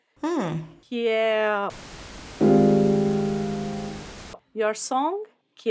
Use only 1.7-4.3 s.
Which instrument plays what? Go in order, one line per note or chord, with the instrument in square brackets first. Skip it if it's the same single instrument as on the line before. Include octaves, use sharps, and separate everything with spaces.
[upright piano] D#3 G3 G#3 C4 D4 F4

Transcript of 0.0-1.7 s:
Hum. que é